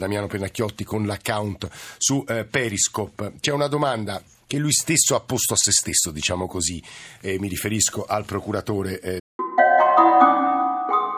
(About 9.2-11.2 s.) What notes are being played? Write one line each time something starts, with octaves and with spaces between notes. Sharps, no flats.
F#4
C#5 D#5 F5 F#5
D#5 F#5 G5 A#5 C6 C#6
E4 D5 F#5 B5 D#6
C#4 D#4 G5 D6 D#6
G#4 G5 C6 D#6